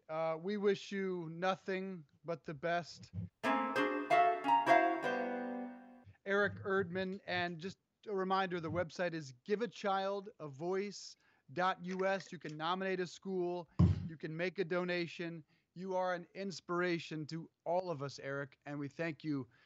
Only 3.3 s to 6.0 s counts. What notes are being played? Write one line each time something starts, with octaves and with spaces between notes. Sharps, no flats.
A3 A#3 C4 C#4
D4 F#4 G#4 C5
F#4 A4 E5 F5 A5
C#4 A#5
E4 F#4 C5 D#5 F5 F#5
G3 B3 C5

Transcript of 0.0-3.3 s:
Uh, we wish you nothing but the best.